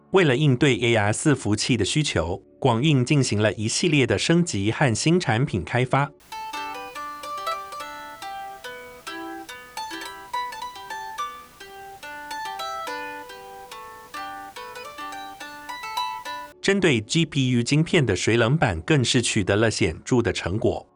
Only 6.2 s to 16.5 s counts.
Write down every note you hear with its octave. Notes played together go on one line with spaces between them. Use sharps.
A4
D4 G4 A4
B4
D4 D5
D5
G4
E5
D5
D5
D4 E5
G4
B3
E4 G4
B3
A5
E4 G4
A5
B5
B3 B5
A5
B5
G4
A5
B3 D6
G4
D4
A5
G4
E5
D4 B4
G4
A3
D4 G4
A3 B4
B4
D5
D4 G4
G5
D4 A5
B5
A4
B5
D4 B5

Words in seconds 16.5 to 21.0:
针对 GPU 晶片的水冷板更是取得了显著的成果。